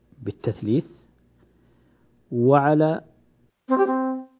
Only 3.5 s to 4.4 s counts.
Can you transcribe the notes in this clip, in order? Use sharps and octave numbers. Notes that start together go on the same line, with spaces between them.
C4
G4
C4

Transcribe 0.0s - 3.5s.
بالتثليث وعلى